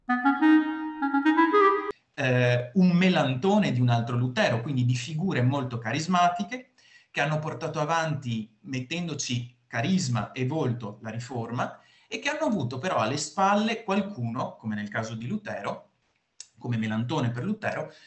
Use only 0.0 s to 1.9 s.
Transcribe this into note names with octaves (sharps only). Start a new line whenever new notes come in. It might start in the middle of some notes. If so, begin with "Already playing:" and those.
B3
C#4
D#4
C#4
C#4
D#4
E4
G#4
G4